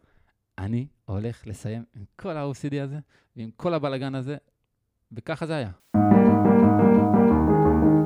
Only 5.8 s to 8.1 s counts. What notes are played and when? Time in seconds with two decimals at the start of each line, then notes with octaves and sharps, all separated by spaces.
5.94 G#2
6.11 G3 A#3
6.27 G#2
6.45 G3 A#3
6.62 G#2
6.79 G3 A#3
6.97 G#2
7.14 G3 A#3
7.31 D#2
7.47 D#3 G#3 D#4 G#4
7.65 D#2
7.82 D#3 G#3 D#4 G#4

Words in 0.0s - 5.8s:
אני הולך לסיים עם כל ה-OCD הזה ועם כל הבלגן הזה, וככה זה היה.